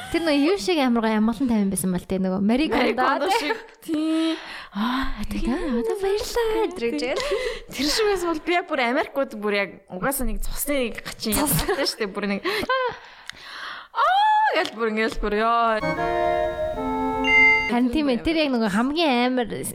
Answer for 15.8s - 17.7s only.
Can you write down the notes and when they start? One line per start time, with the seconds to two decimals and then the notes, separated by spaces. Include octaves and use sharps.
15.81 E3 C#4 D#4 C#6
15.97 F4 A#4 D#5 G#6
16.76 C4 A4
17.24 C7 F7